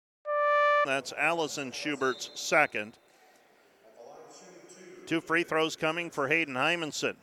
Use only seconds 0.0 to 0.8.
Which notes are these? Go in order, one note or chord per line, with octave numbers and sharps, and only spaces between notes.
D5